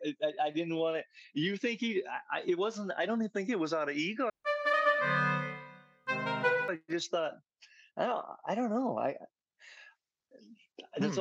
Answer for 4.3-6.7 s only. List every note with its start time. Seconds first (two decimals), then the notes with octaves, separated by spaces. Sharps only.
4.46 D5
4.65 D5
4.73 D#5
4.86 D5
5.00 D3 F#3 B3 C5
6.07 C3 D#3 G#3 C4 C5
6.25 A#4
6.43 B4